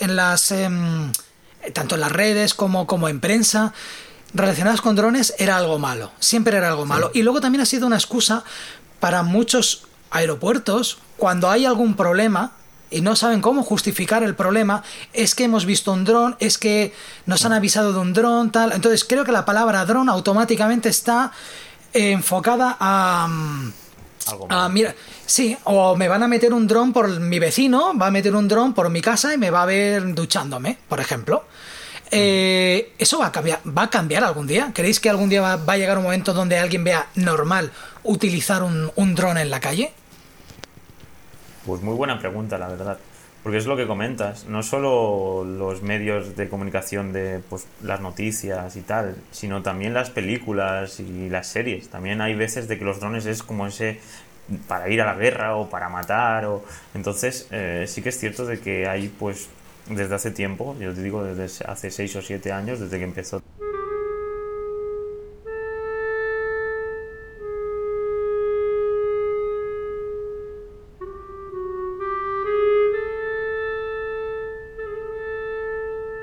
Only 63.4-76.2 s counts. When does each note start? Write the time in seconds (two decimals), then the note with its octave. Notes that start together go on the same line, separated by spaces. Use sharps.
63.59 G#4
63.73 G4
63.86 G#4
65.46 A4
67.32 G#4
71.01 F#4
71.05 G4
71.51 F#4
71.98 G4
72.45 G#4
72.92 A4
74.78 A4
74.86 G#4
74.95 A4